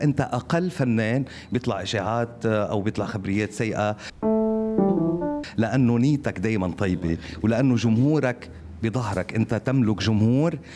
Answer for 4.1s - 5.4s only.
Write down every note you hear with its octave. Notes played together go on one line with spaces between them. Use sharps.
A3
G3
F3
E3
F3
D4